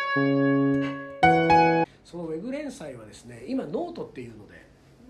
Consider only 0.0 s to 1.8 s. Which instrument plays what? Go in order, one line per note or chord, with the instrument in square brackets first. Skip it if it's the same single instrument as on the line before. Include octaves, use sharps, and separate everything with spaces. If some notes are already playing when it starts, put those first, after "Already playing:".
Already playing: [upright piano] C#5
[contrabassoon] C#3
[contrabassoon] E3 [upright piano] F#5
[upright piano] G#5